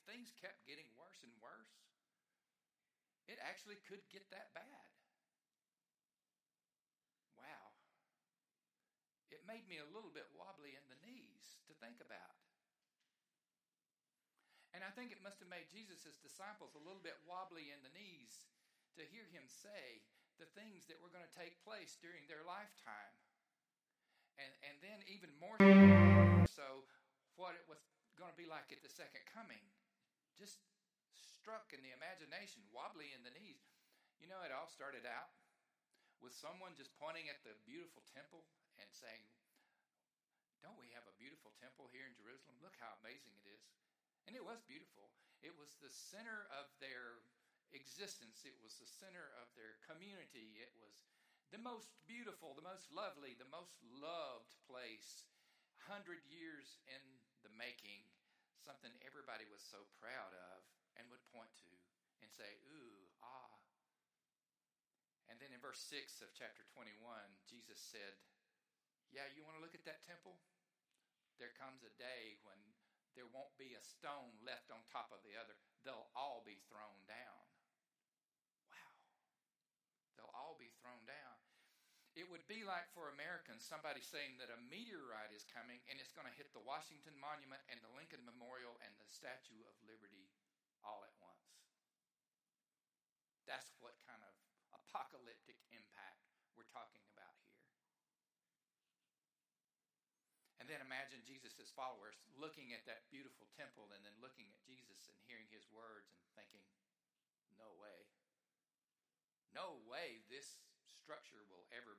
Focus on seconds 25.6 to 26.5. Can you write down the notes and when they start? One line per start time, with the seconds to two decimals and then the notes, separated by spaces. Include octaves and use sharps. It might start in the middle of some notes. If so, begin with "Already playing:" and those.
Already playing: G3
25.78 G2 F3